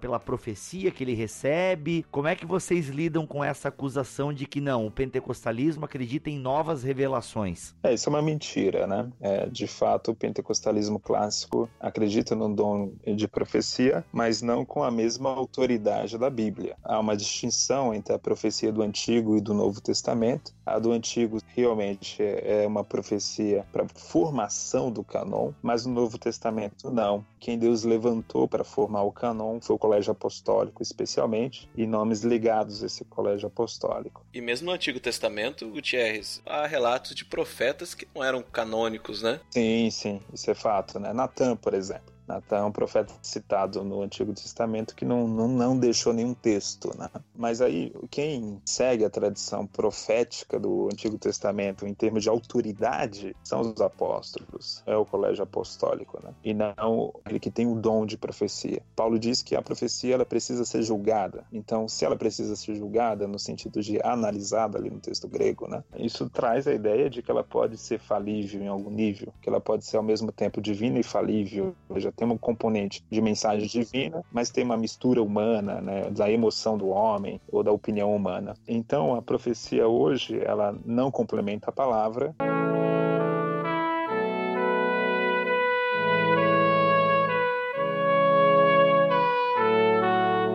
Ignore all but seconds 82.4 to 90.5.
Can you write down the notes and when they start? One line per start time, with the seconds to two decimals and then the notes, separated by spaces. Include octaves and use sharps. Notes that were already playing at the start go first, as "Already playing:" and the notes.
Already playing: C#3 E3 A3 C#4
82.72 C#4
83.18 D4
83.64 E4
84.08 B2 F#3 A3 A4
84.55 B4
85.46 B4
85.91 A2 E3 G#3
86.37 C#5
87.29 B4
87.74 C#3 E3 G#3 C#5
89.11 B4
89.57 A2 F#3 A3 A4
90.03 F#4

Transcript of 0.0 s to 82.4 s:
pela profecia que ele recebe. Como é que vocês lidam com essa acusação de que não, o pentecostalismo acredita em novas revelações? É, isso é uma mentira, né? É, de fato, o pentecostalismo clássico acredita no dom de profecia, mas não com a mesma autoridade da Bíblia. Há uma distinção entre a profecia do Antigo e do Novo Testamento. A do Antigo realmente é uma profecia para formação do canon, mas no Novo Testamento não. Quem Deus levantou para formar o canon foi o Colégio Apostólico, especialmente, e nomes ligados a esse Colégio Apostólico. E mesmo no Antigo Testamento, Gutierrez, há relatos de profetas que não eram canônicos, né? Sim, sim, isso é fato, né? Natan, por exemplo. Natan é um profeta citado no Antigo Testamento que não, não, não deixou nenhum texto. Né? Mas aí, quem segue a tradição profética do Antigo Testamento em termos de autoridade são os apóstolos, é o colégio apostólico, né? e não ele que tem o dom de profecia. Paulo diz que a profecia ela precisa ser julgada. Então, se ela precisa ser julgada no sentido de analisada ali no texto grego, né? isso traz a ideia de que ela pode ser falível em algum nível, que ela pode ser ao mesmo tempo divina e falível, já tem um componente de mensagem divina, mas tem uma mistura humana, né, da emoção do homem ou da opinião humana. Então, a profecia hoje, ela não complementa a palavra,